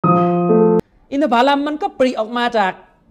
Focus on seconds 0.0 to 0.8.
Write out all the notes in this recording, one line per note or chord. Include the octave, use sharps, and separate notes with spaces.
F3 D#6
A3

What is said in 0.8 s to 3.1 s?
อินทผลัมมันก็ปริออกมาจาก